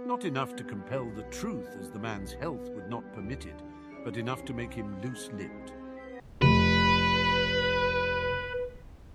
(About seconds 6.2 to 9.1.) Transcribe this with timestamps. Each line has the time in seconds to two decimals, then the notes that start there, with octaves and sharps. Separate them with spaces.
6.42 F1 B4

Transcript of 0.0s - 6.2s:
not enough to compel the truth as the man's health would not permit it, but enough to make him loose-lipped.